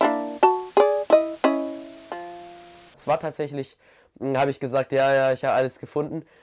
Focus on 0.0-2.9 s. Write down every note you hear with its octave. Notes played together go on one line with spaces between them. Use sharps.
A#3 D4 E4
F#4 A5
G#4 D5
E4 D#5
C#4 E4 D#5
F3